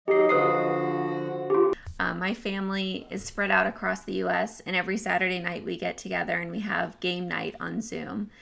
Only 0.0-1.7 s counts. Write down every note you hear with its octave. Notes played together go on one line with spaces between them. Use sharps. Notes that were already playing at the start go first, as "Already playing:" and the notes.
F#3 D#4 G4 D#5 C7
D3 F3 F#4 B4 D#6 C7
F4 G4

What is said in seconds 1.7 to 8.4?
um, my family is spread out across the U.S. and every Saturday night we get together and we have game night on Zoom.